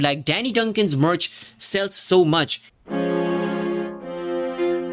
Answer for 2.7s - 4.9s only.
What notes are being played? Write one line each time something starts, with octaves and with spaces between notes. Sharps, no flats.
F3 G#3 C#4
F4
F3 C4
F4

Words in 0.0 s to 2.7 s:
Like Danny Duncan's merch sells so much.